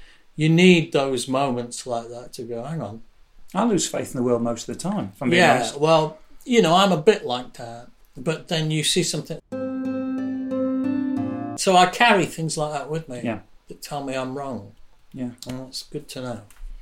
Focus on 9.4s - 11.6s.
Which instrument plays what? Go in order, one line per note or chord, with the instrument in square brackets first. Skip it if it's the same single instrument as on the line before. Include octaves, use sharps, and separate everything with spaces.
[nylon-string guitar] C4
C4
D5
C4
D4
A#2